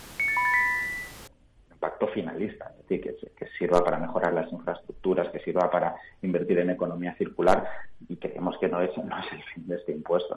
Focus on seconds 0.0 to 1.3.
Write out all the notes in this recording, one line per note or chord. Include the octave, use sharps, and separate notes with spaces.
C#7
A6
B5
A6
B6